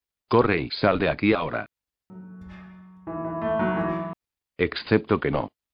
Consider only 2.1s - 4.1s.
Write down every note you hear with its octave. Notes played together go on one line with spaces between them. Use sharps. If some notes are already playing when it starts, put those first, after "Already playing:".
Already playing: F#3
E3
E3
A3
F#3
E3